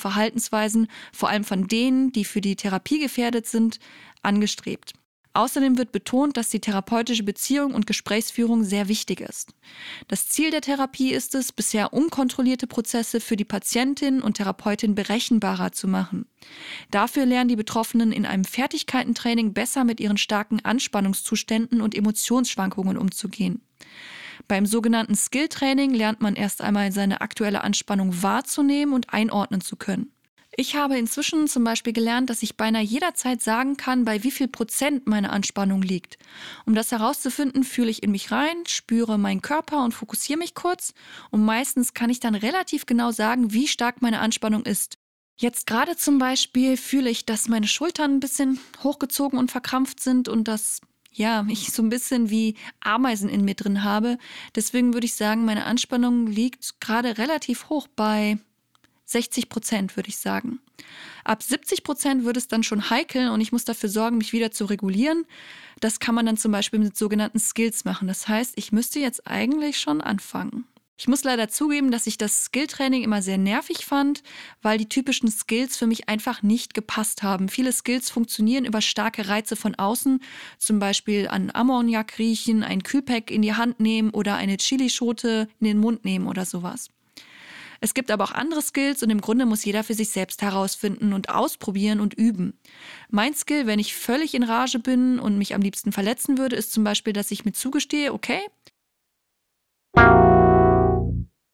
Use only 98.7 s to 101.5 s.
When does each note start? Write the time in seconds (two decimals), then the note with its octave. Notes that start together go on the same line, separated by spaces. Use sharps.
99.97 A#1 F2 F3 A#3 C4 E4 F#4 G4